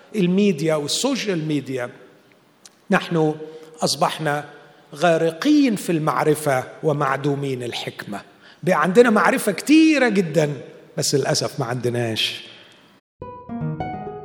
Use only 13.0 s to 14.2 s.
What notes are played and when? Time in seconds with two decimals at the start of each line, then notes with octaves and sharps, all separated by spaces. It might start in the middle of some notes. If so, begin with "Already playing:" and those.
13.22 B4
13.49 A#3
13.61 D#3
13.80 F#5
13.93 G#3
14.07 G#4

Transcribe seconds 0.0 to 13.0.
الميديا والسوشيال ميديا نحن أصبحنا غارقين في المعرفة ومعدومين الحكمة. بقى عندنا معرفة كتيرة جدا بس للأسف ما عندناش